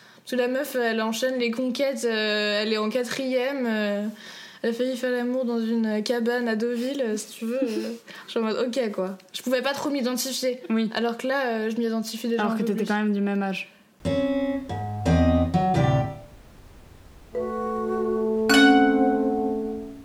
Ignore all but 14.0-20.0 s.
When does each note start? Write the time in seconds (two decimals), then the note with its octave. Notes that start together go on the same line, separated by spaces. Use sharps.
14.05 C4 C#4
14.69 G#2
15.05 E2 B3 C4 D#5
15.54 F#3
15.74 D2 A2 C3 G4 D5
17.35 A3 F#4 B4
18.50 C4 C#4 F#5 F#6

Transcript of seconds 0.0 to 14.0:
Parce que la meuf, elle enchaîne les conquêtes, euh, elle est en quatrième, euh, elle a failli faire l'amour dans une cabane à Deauville, si tu veux. je suis en mode, ok, quoi. Je pouvais pas trop m'identifier. Oui. Alors que là, je m'identifie déjà Alors que t'étais quand même du même âge.